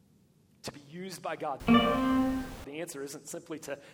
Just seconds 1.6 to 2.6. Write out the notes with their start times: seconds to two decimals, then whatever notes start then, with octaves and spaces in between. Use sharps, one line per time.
1.68 A#3
1.74 D5
1.80 C4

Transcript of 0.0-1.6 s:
to be used by God?